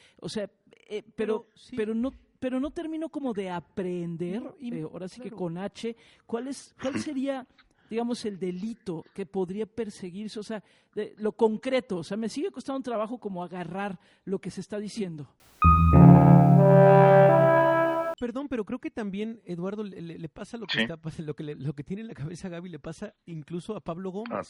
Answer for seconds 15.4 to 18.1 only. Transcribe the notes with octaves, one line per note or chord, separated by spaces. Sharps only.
E2 D#6
D#2 C#3 F3
G3
E4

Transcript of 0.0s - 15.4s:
o sea, eh, pero, pero, no pero no termino como de aprender, eh, ahora sí que con H, cuál es, cuál sería digamos, el delito que podría perseguirse, o sea, lo concreto, o sea, me sigue costando un trabajo como agarrar lo que se está diciendo.